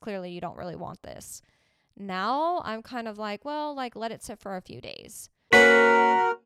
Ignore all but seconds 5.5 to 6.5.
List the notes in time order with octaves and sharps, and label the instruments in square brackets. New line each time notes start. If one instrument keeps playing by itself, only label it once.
[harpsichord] A#3 C#4 B4 [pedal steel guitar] F#4 F#5 [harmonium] A#4 [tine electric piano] B6